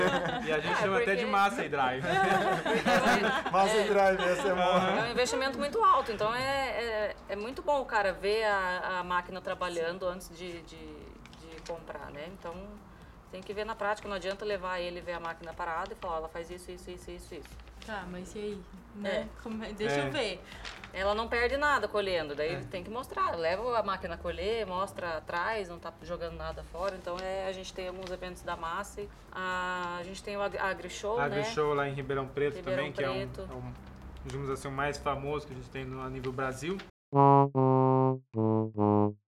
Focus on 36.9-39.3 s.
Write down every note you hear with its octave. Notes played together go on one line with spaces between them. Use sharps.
C#3
C3
A2
G#2